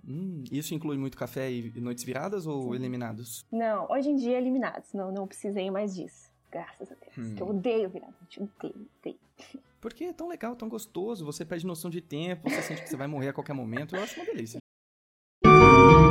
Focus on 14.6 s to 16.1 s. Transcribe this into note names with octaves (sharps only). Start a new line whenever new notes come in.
D#3 A3 F#4 D6
G1 F#2 C3 A#4
C2 D#3 E3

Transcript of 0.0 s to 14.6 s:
Hum, isso inclui muito café e noites viradas ou eliminados? Não, hoje em dia eliminados. Não, não precisei mais disso. Graças a Deus. Hum. Que eu odeio virar noite. Odeio, odeio. Porque é tão legal, tão gostoso, você perde noção de tempo, você sente que você vai morrer a qualquer momento, eu acho uma Você delícia.